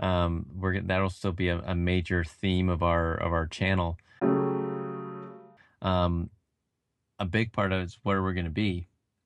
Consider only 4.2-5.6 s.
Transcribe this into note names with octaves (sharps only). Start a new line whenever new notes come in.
C#3 F#3 G3 A3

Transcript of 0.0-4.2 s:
Um, we're that'll still be a, a, major theme of our of our channel.